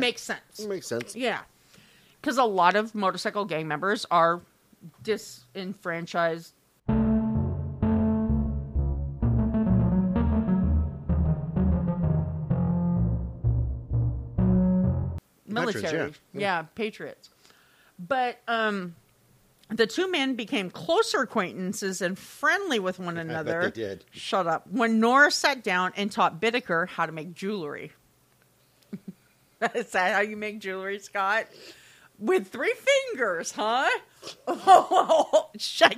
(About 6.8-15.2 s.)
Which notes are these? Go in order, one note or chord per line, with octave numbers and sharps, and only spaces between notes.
C2 C3 A3
F2 C#3
F2 C#3 A3
C#2 C#3
C#2 C#3
C2 A#2 A#3
A3
A3
C2 A#2 F#3
F3
F#3
D#2 C#3 A#3
A3
F#3
D#2 C#3
D#2 C#3 F3
D#3
D#2 C#3 F#3
F3
F3
F2 C3 D#3
F2 C3 F3
C2 A#2
C2 A#2
C2 A#2
C2 A#2 F#3
F2 C3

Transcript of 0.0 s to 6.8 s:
Makes sense. Makes sense. Yeah, because a lot of motorcycle gang members are disenfranchised